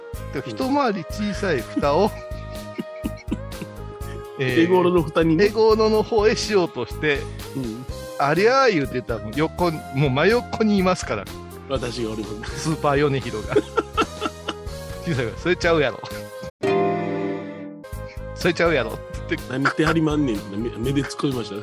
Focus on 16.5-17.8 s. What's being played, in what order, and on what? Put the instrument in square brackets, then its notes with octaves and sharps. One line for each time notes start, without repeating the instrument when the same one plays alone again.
[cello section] G#2 E3 D4 [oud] D#4 F4 [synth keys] G4 D#7